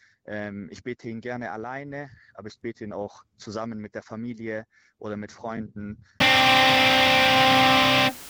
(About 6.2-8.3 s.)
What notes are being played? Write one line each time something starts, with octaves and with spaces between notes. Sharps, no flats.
C4 D4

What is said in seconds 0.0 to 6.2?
Ähm, ich bete ihn gerne alleine, aber ich bete ihn auch zusammen mit der Familie oder mit Freunden,